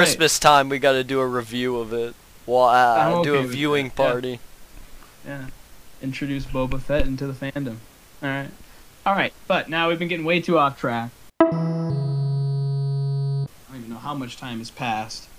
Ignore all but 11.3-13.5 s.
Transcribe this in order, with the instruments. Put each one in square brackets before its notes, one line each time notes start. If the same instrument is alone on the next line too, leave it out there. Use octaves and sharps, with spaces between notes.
[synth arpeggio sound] E4
[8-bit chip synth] E3
C#3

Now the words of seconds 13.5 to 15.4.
I don't even know how much time has passed.